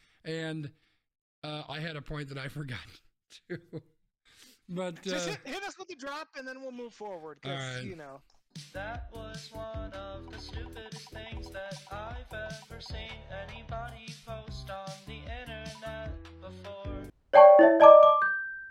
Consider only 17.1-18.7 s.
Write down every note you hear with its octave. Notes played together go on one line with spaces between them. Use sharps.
C#5 D5 G5 A5 C#6
E4 C#5 E5
D5 D#5 A5 A#5 D6
D6
G6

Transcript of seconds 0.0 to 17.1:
And uh, I had a point that I forgot too, but just uh, hit, hit us with the drop, and then we'll move forward. Because All right. you know, That was one of the stupidest things that I've ever seen anybody post on the internet before.